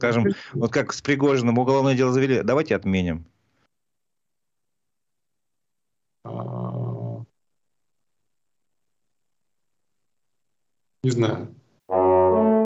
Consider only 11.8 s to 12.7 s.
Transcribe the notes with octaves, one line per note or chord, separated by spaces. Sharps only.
F#2
A3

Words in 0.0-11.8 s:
скажем, вот как с Пригожиным уголовное дело завели, давайте отменим. А... Не знаю.